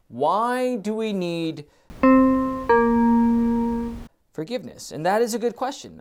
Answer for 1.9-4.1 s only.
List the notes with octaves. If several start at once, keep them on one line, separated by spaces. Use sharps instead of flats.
C4
A#3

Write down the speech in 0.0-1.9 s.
Why do we need